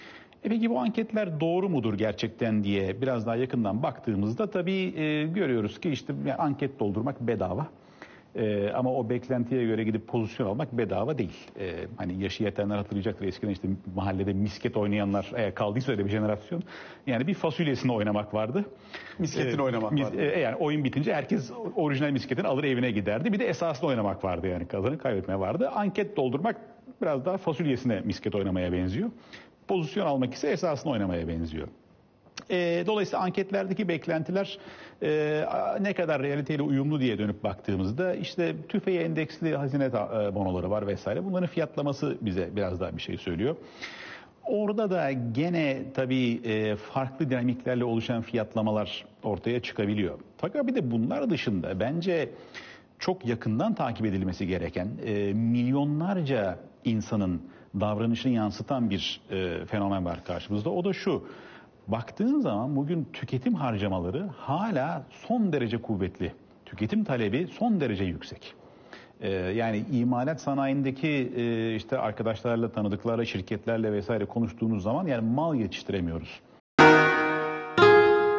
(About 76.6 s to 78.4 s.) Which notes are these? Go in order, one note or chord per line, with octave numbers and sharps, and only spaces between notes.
D#3 F#4 A#4
F4 G#4